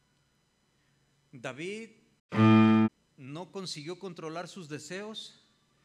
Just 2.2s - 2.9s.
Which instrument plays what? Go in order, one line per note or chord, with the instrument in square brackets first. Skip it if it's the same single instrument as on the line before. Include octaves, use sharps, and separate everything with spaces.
[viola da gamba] A2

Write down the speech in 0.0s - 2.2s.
David